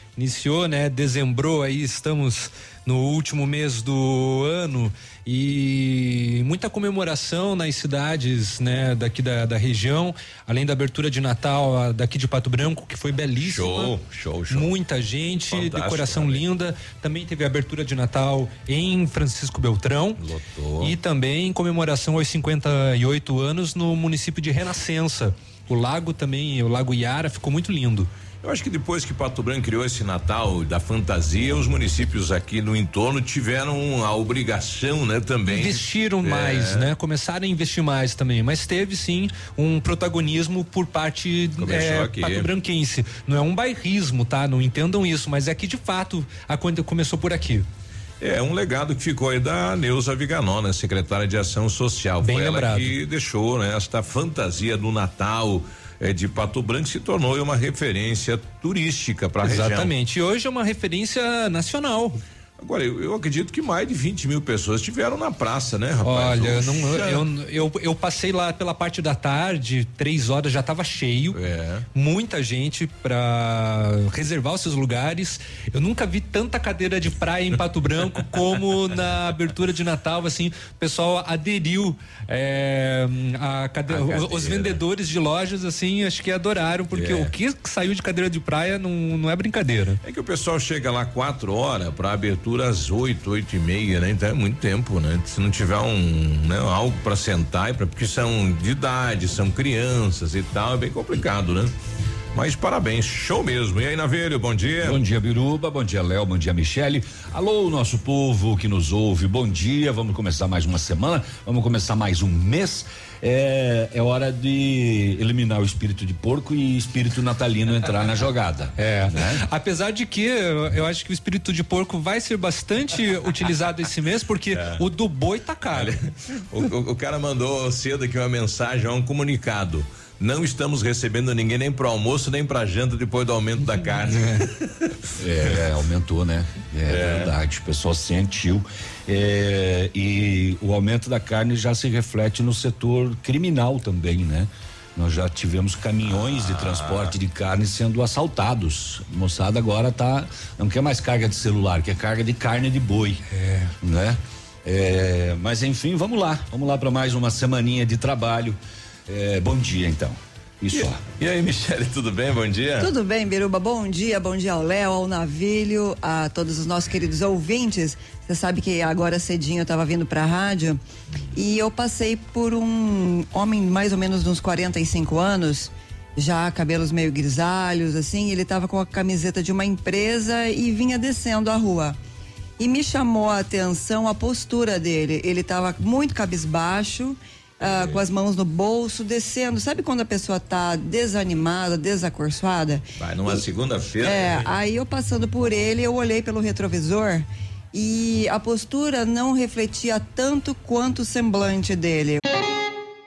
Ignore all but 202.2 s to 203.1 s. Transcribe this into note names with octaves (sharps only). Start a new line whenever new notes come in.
C#4
G4
G#4